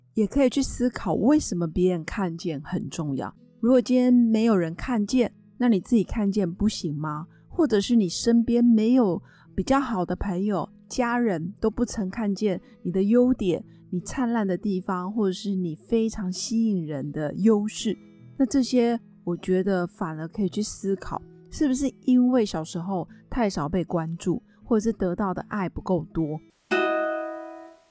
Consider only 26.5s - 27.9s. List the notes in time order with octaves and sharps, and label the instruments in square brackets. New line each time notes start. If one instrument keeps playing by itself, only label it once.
[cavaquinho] E4 F#4 D#5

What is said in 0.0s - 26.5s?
也可以去思考为什么别人看见很重要。如果今天没有人看见，那你自己看见不行吗？或者是你身边没有比较好的朋友、家人都不曾看见你的优点、你灿烂的地方，或者是你非常吸引人的优势？那这些，我觉得反而可以去思考，是不是因为小时候太少被关注，或者是得到的爱不够多？